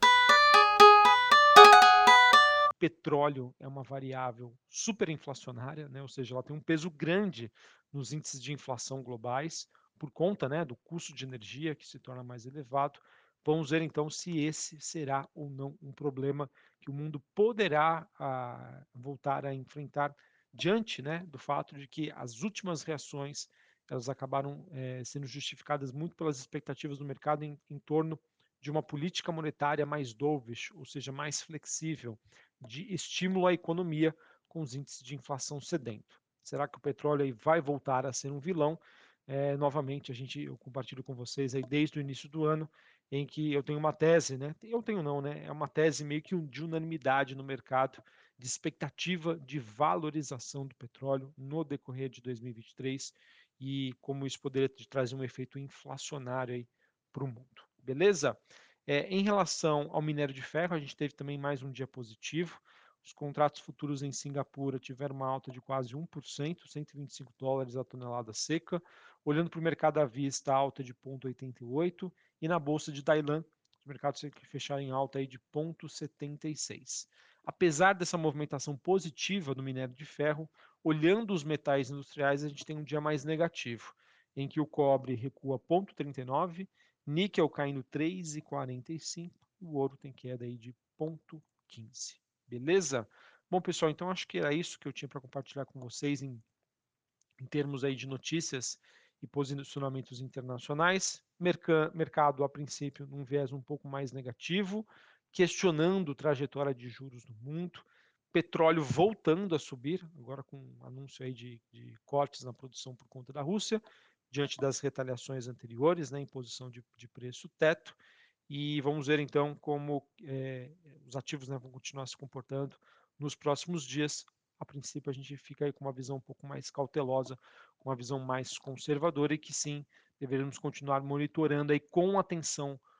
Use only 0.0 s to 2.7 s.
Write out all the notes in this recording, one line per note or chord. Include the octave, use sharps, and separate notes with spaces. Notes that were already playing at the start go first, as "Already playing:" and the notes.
B4
D5
G#4
G#4
B4
D5
G#4 F#5
G#5
F#5
G#4
B4
D5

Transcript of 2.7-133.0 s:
petróleo é uma variável superinflacionária, né? ou seja, ela tem um peso grande nos índices de inflação globais, por conta né, do custo de energia que se torna mais elevado. Vamos ver então se esse será ou não um problema que o mundo poderá ah, voltar a enfrentar diante né, do fato de que as últimas reações elas acabaram é, sendo justificadas muito pelas expectativas do mercado em, em torno de uma política monetária mais dovish, ou seja, mais flexível, de estímulo à economia com os índices de inflação cedendo. Será que o petróleo aí vai voltar a ser um vilão? É, novamente, a gente, eu compartilho com vocês aí desde o início do ano, em que eu tenho uma tese, né? Eu tenho não, né? É uma tese meio que de unanimidade no mercado, de expectativa de valorização do petróleo no decorrer de 2023 e como isso poderia trazer um efeito inflacionário para o mundo. Beleza? É, em relação ao minério de ferro, a gente teve também mais um dia positivo. Os contratos futuros em Singapura tiveram uma alta de quase 1%, 125 dólares a tonelada seca. Olhando para o mercado à vista, alta de 0,88. E na bolsa de Dailan, os mercados fecharam em alta aí de 0,76. apesar dessa movimentação positiva do minério de ferro, olhando os metais industriais, a gente tem um dia mais negativo, em que o cobre recua 0,39, níquel caindo 3,45, o ouro tem queda aí de 0,15. Beleza? Bom, pessoal, então acho que era isso que eu tinha para compartilhar com vocês em, em termos aí de notícias e posicionamentos internacionais. Merca, mercado, a princípio, num viés um pouco mais negativo, questionando a trajetória de juros no mundo, petróleo voltando a subir, agora com um anúncio aí de, de, cortes na produção por conta da Rússia, diante das retaliações anteriores, né, imposição de, de preço teto, e vamos ver então como é, os ativos né, vão continuar se comportando nos próximos dias. A princípio, a gente fica aí com uma visão um pouco mais cautelosa, com uma visão mais conservadora e que sim, deveríamos continuar monitorando aí com atenção